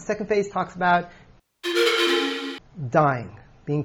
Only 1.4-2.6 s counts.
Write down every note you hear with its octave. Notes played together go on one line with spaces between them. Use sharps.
F4
A#4
A4
F4
C#4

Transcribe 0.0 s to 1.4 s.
second phase talks about